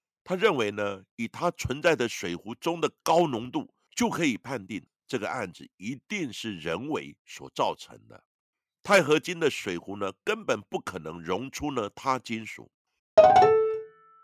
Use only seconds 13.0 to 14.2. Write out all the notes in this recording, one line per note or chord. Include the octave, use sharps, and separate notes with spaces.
D#5
F#5
G5
F#5
A4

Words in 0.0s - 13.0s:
他认为呢，以他存在的水壶中的高浓度，就可以判定这个案子一定是人为所造成的。钛合金的水壶呢，根本不可能溶出呢铊金属。